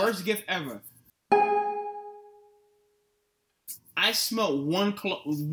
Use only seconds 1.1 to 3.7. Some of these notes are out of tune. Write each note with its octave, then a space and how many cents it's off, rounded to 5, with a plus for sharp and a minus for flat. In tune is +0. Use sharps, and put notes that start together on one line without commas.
G#4 +0 G#5 -25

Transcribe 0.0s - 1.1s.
Worst gift ever.